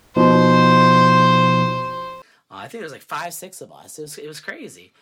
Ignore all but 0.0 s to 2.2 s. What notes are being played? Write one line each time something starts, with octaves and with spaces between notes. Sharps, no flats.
B2 F3 D#4 C5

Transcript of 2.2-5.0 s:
Uh, I think there was like five, six of us. It was it was crazy.